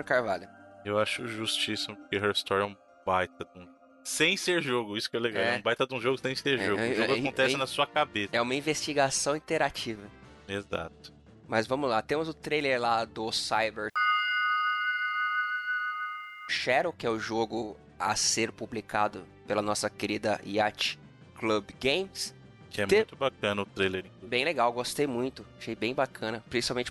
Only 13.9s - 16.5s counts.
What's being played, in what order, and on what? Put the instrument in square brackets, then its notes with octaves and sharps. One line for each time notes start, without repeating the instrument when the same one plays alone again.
[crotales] D#6 C7 [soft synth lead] F#6